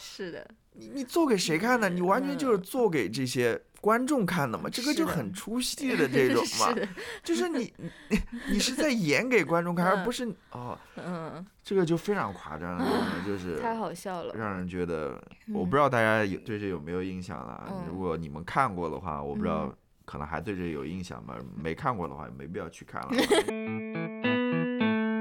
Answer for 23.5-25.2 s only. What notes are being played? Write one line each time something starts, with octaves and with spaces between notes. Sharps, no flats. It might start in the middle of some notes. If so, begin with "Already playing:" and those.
Already playing: A3
A2
E3
A2 B3
E3
A2 A3